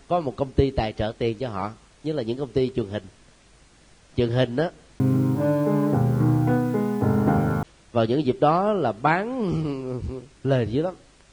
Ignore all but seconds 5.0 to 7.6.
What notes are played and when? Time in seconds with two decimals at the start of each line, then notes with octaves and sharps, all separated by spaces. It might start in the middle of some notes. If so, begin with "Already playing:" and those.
Already playing: G#2 C3
5.12 D#3
5.39 D3 D4
5.66 G#3
5.93 D#2 B2
6.20 D#3
6.47 B3
6.74 G#3
7.01 F1 G#2
7.27 D#2